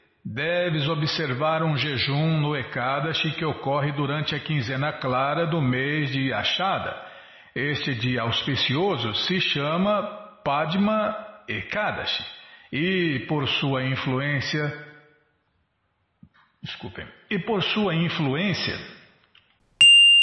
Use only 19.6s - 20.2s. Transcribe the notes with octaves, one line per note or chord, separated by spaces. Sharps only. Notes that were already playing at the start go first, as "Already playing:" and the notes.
F7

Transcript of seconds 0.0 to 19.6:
deves observar um jejum no Ekadashi que ocorre durante a quinzena clara do mês de Achada. Este dia auspicioso se chama Padma Ekadashi e por sua influência desculpem, e por sua influência,